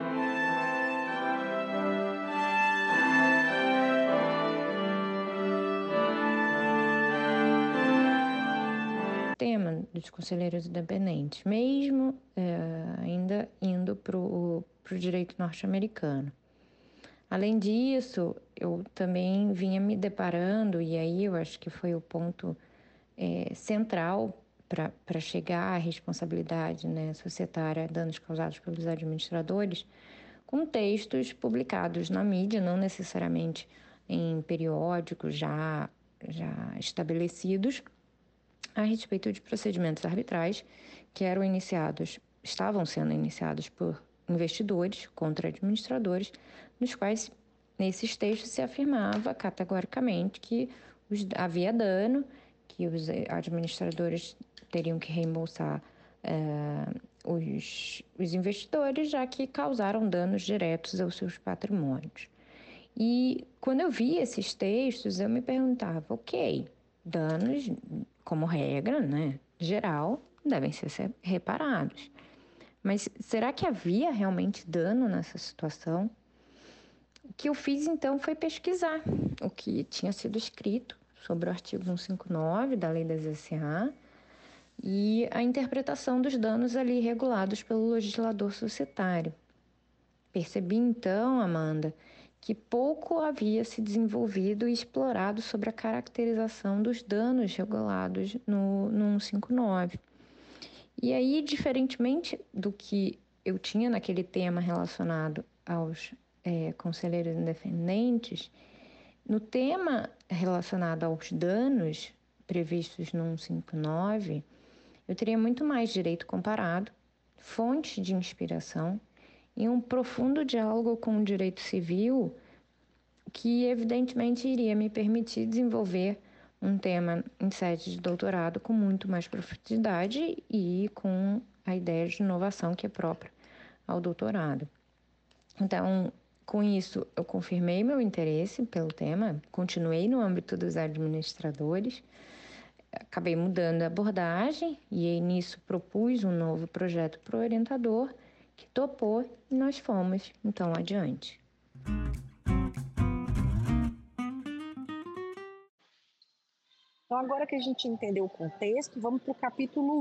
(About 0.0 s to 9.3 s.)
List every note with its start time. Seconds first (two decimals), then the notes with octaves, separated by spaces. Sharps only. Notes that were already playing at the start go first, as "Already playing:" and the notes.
Already playing: E3 A3 C4
0.15 A5
0.45 E3 C4
1.05 E3 G3 C4 G5
1.35 E5
1.66 G3 D4
2.26 G3 D4 A5
2.86 E3 C4 A5
3.47 G3 C4 G5
3.78 E5
4.07 E3 A3 D4 D5
4.68 G3 D4 D5
5.28 G3 D4 E5
5.88 E3 A3 D4 D5
6.18 A5
6.49 D3 A3 D4
7.10 D3 A3 D4 G5
7.69 E3 C4 A5
8.01 G5
8.30 D3 A3 D4
8.61 A5
8.91 E3 G3 C4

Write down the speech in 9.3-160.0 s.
tema dos conselheiros independentes, mesmo é, ainda indo para o direito norte-americano. Além disso, eu também vinha me deparando, e aí eu acho que foi o ponto é, central para chegar à responsabilidade né, societária, danos causados pelos administradores, com textos publicados na mídia, não necessariamente em periódicos já, já estabelecidos, a respeito de procedimentos arbitrais que eram iniciados, estavam sendo iniciados por investidores contra administradores, nos quais nesses textos se afirmava categoricamente que os, havia dano, que os administradores teriam que reembolsar é, os, os investidores, já que causaram danos diretos aos seus patrimônios. E quando eu vi esses textos, eu me perguntava, ok, danos, como regra, né, geral, devem ser reparados. Mas será que havia realmente dano nessa situação? O que eu fiz então foi pesquisar o que tinha sido escrito sobre o artigo 159 da Lei das SA e a interpretação dos danos ali regulados pelo legislador societário. Percebi então, Amanda, que pouco havia se desenvolvido e explorado sobre a caracterização dos danos regulados no, no 159. E aí, diferentemente do que eu tinha naquele tema relacionado aos é, conselheiros independentes, no tema relacionado aos danos previstos no 159, eu teria muito mais direito comparado, fonte de inspiração e um profundo diálogo com o direito civil que, evidentemente, iria me permitir desenvolver um tema em sede de doutorado com muito mais profundidade e com a ideia de inovação que é própria ao doutorado. Então, com isso, eu confirmei meu interesse pelo tema, continuei no âmbito dos administradores, acabei mudando a abordagem e nisso propus um novo projeto para o orientador que topou e nós fomos então adiante. Então, agora que a gente entendeu o contexto, vamos para o capítulo